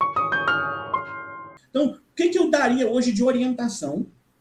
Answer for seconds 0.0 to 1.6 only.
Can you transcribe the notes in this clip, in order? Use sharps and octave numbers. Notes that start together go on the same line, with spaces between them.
C#6
D#6
G6
F6
C6